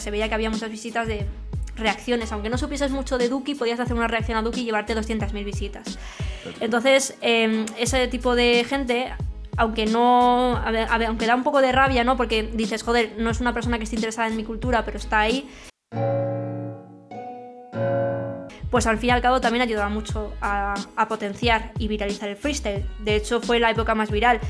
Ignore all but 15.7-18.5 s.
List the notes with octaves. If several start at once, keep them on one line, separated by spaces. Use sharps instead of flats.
A#2 D3 F#3 G5
B3 F#5
F#2 A#2 F3 G3 C4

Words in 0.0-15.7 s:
Se veía que había muchas visitas de reacciones. Aunque no supieses mucho de Duki, podías hacer una reacción a Duki y llevarte 200.000 visitas. Entonces, em, ese tipo de gente aunque no, a ver, aunque da un poco de rabia, ¿no? Porque dices, joder, no es una persona que esté interesada en mi cultura, pero está ahí,